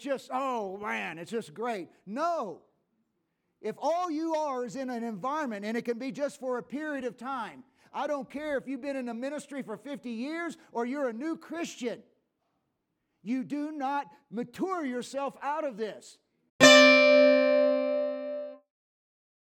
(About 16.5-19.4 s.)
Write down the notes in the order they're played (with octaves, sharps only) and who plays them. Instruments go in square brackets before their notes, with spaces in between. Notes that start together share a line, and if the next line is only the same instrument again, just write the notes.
[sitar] C4 D5